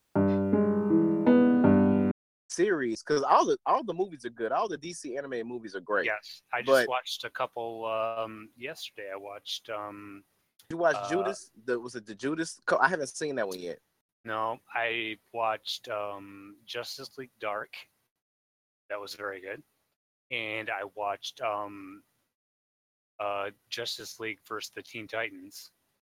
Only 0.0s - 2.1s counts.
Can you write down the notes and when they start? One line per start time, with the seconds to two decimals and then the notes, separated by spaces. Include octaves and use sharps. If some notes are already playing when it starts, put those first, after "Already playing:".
0.16 G2
0.53 G#3
0.90 E3
1.26 B3
1.64 G2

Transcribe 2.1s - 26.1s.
series because all the all the movies are good. All the DC animated movies are great. yes, I just but- watched a couple um, yesterday. I watched um, You watch Uh, Judas? The, was it the Judas? I haven't seen that one yet. no, I watched um, Justice League Dark. That was very good, and I watched um, uh, Justice League versus the Teen Titans.